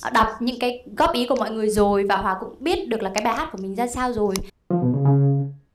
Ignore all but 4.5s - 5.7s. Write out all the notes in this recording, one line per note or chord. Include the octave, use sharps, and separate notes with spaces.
F3
B2
C#3
C#3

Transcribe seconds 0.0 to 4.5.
đọc những cái góp ý của mọi người rồi và Hòa cũng biết được là cái bài hát của mình ra sao rồi